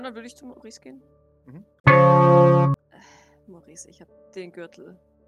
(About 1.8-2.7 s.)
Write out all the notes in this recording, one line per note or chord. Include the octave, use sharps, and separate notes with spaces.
C#3 F3 C#5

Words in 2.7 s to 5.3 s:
Äh, Maurice, ich habe den Gürtel